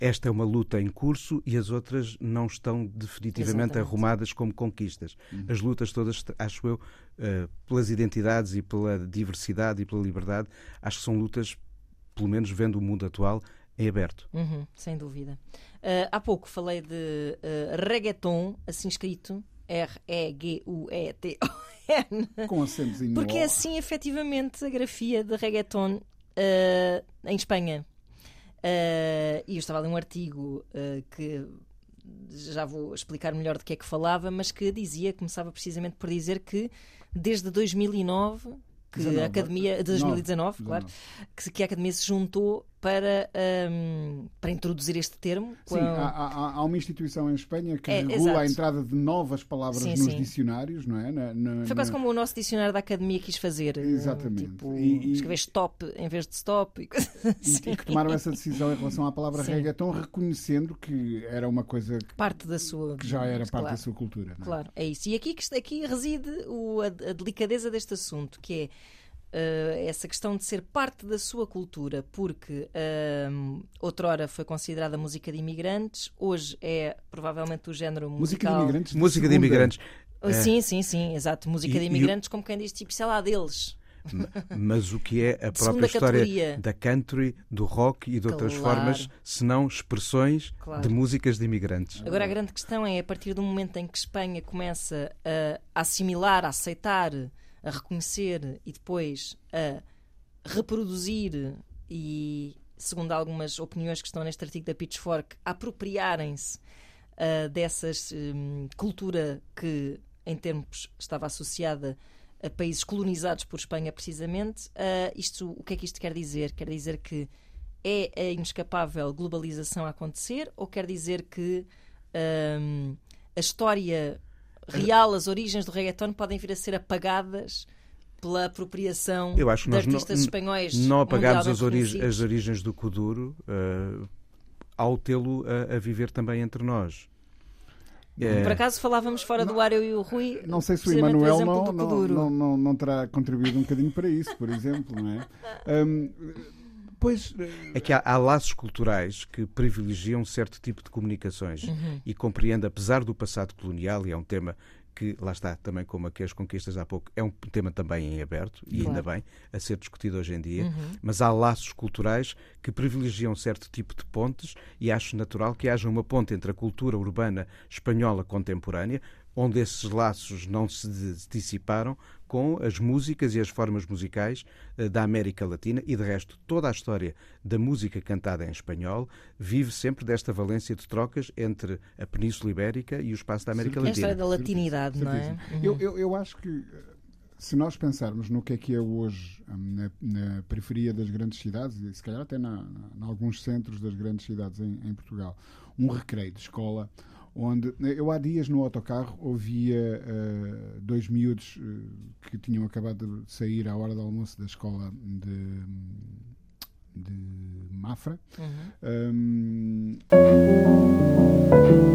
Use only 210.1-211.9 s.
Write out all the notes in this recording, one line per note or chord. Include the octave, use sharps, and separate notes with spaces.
F2 C#5
F2
G3
F2
F2
D3
F2
D3
D2 B4
E3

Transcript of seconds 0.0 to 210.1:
esta é uma luta em curso e as outras não estão definitivamente Exatamente. arrumadas como conquistas. As lutas todas, acho eu, eh, pelas identidades e pela diversidade e pela liberdade, acho que são lutas, pelo menos vendo o mundo atual, em aberto. Uhum, sem dúvida. Ah, há pouco falei de ah, reggaeton, assim escrito, R-E-G-U-E-T-O-N, Com acentos em porque é assim efetivamente a grafia de reggaeton ah, em Espanha. Ah, e eu estava a ler um artigo ah, que já vou explicar melhor do que é que falava, mas que dizia, começava precisamente por dizer que desde 2009 que 19, a Academia de 2019, claro, 19. que, que a Academia se juntou para, ahm, para introduzir este termo. Sim, com- há, há- há uma instituição em Espanha que É, regula a exato. entrada de novas palavras Sim, nos sim. dicionários, não é? Na- na- Foi quase na- como o nosso dicionário da Academia quis fazer. eh, Exatamente. Tipo, E- e- escrever stop em vez de stop e e, assim. e que tomaram essa decisão em relação à palavra Sim. reggaeton, reconhecendo que era uma coisa que- Parte da sua. que já era parte claro, da sua cultura. é? Claro, é isso. E aqui, aqui reside o- a, a delicadeza deste assunto, que é uh, essa questão de ser parte da sua cultura, porque uh, outrora foi considerada música de imigrantes, hoje é provavelmente o género musical. Música de imigrantes. de Música de imigrantes. Uh, Sim, sim, sim, exato. Música E- de e imigrantes, como quem diz, tipo, sei lá, deles. Mas o que é a própria história categoria. da country, do rock e de outras Claro. formas, senão expressões Claro. de músicas de imigrantes. Agora a grande questão é, a partir do momento em que Espanha começa a assimilar, a aceitar, a reconhecer e depois a reproduzir e, segundo algumas opiniões que estão neste artigo da Pitchfork, apropriarem-se ah, dessas hum, cultura que em tempos estava associada a países colonizados por Espanha precisamente. Ah, isto, o que é que isto quer dizer? Quer dizer que é a inescapável globalização a acontecer ou quer dizer que hum, a história real, as origens do reggaeton podem vir a ser apagadas pela apropriação Eu acho que de nós não, artistas espanhóis não apagámos as, ori- reconhecidos? as origens do Kuduro eh, ao tê-lo a, a viver também entre nós. Eh, Por acaso falávamos fora do ar eu e o Rui. Não sei se o Emanuel não, não, não, não, não terá contribuído um bocadinho para isso, por exemplo, não é? Hum, pois, eh, É que há, há laços culturais que privilegiam certo tipo de comunicações Uhum. e compreende, apesar do passado colonial, e é um tema que, lá está, também como aqui as conquistas há pouco, é um tema também em aberto, e ainda Claro. bem, a ser discutido hoje em dia, Uhum. mas há laços culturais que privilegiam certo tipo de pontes e acho natural que haja uma ponte entre a cultura urbana espanhola contemporânea, onde esses laços não se di- dissiparam com as músicas e as formas musicais eh, da América Latina e, de resto, toda a história da música cantada em espanhol vive sempre desta valência de trocas entre a Península Ibérica e o espaço da América É a história Latina. da latinidade, não é? Eu, eu, eu acho que eh, se nós pensarmos no que é que é hoje hum, na, na periferia das grandes cidades, e se calhar até na, na- em alguns centros das grandes cidades em, em Portugal, um recreio de escola, onde eu há dias no autocarro ouvia eh, dois miúdos eh, que tinham acabado de sair à hora do almoço da escola de, de Mafra, Uhum. Hum,